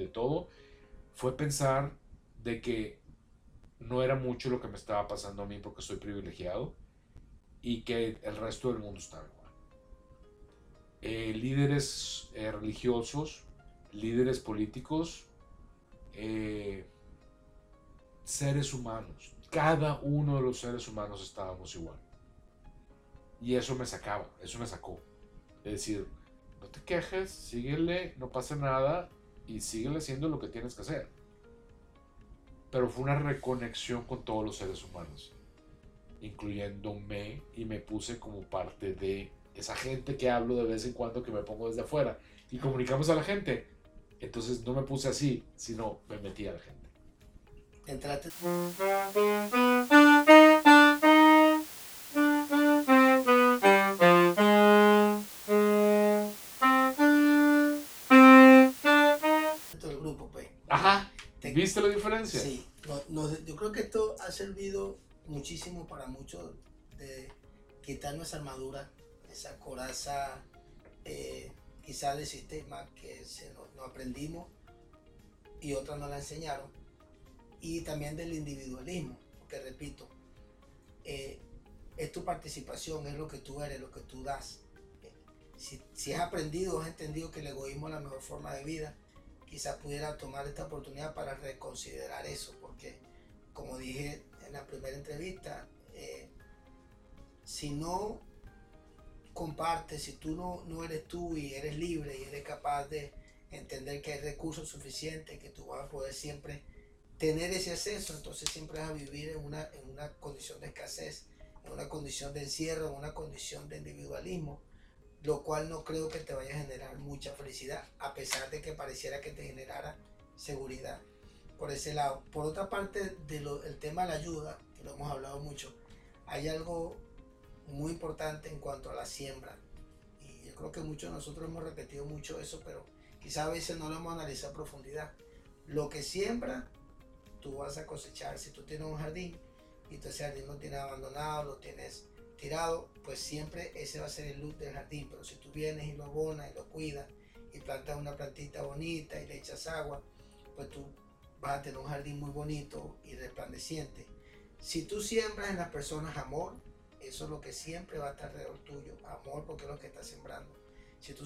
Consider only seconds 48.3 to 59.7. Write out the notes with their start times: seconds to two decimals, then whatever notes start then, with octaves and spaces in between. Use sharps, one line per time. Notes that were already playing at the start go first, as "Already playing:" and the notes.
48.41 F3
48.78 G3
49.16 G#3
49.53 B3
49.90 D4
50.27 D#4
50.65 D4
51.02 D#4
52.14 D4
52.51 D4
52.88 C4
53.26 B3
53.63 G3
54.00 F3
54.38 G#3
55.49 G#3
56.61 C4
56.98 D4
58.10 C4
58.85 D4
59.22 D#4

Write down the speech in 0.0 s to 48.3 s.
de todo, fue pensar de que no era mucho lo que me estaba pasando a mí porque soy privilegiado, y que el resto del mundo está igual. Eh, líderes eh, religiosos, líderes políticos, eh, seres humanos, cada uno de los seres humanos estábamos igual. Y eso me sacaba, eso me sacó. Es decir, no te quejes, síguele, no pasa nada y síguele haciendo lo que tienes que hacer. Pero fue una reconexión con todos los seres humanos incluyéndome, y me puse como parte de esa gente que hablo de vez en cuando que me pongo desde afuera y comunicamos a la gente. Entonces no me puse así, sino me metí a la gente. Entraste